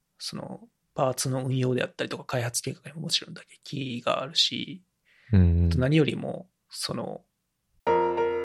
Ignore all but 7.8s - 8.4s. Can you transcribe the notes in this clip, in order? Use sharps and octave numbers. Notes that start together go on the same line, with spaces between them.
F2 A#4 A#5
A#4 A#5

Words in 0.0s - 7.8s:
その、パーツの運用であったりとか開発計画にももちろん打撃があるし、うんうん。何よりも、その、